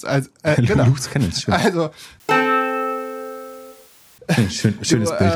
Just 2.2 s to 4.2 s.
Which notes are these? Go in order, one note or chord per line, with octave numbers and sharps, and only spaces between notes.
C4 A4